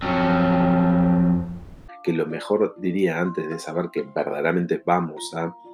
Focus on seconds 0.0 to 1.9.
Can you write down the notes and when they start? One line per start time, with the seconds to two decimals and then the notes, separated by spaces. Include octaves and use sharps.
0.02 F2 F#3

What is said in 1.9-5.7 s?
que lo mejor diría antes de saber que verdaderamente vamos a